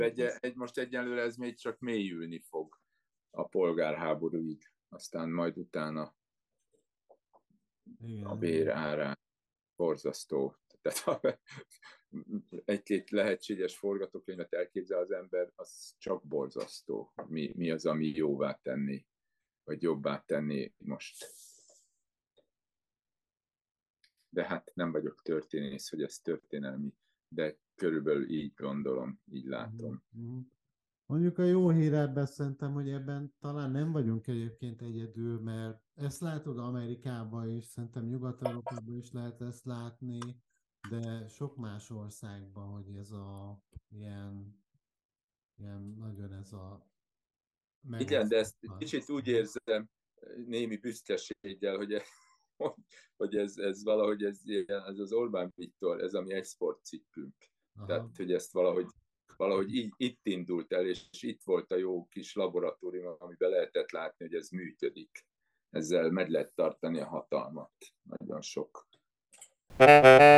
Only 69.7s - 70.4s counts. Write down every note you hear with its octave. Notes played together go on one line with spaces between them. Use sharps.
C3
D3
C3
D3